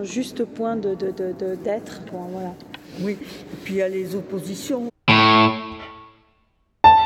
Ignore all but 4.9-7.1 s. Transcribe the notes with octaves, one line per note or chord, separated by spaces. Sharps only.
A2
A5